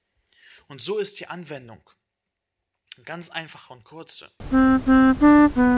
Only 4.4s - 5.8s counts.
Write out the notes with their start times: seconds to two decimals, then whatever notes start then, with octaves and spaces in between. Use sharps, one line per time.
4.51 C4
4.86 C4
5.21 D4
5.56 B3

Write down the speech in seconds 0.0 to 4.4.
Und so ist die Anwendung. Ganz einfach und kurze.